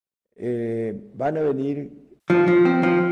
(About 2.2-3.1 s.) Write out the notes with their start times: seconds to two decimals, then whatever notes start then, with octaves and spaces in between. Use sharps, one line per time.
2.30 F3
2.48 F3
2.65 C4
2.83 F3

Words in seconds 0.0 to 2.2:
eh, van a venir